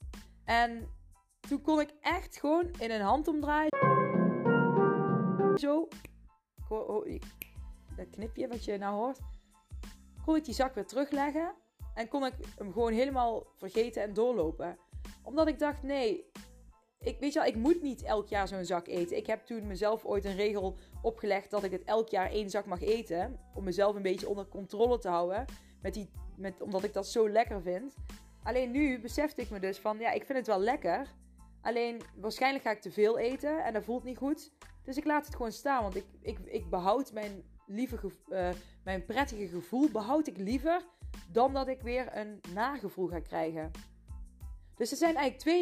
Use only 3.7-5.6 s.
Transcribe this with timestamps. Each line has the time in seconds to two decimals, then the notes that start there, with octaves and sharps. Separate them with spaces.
3.73 C#5
3.82 C#3 E3 G3 C5
4.14 F3 G#3 B3
4.45 D3 F#3 B3 A#4
4.76 D#3 G3 A#3 G4
5.08 C#3 F#3 A3
5.39 D#3 G3 C4 G4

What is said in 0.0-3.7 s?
En toen kon ik echt gewoon in een handomdraai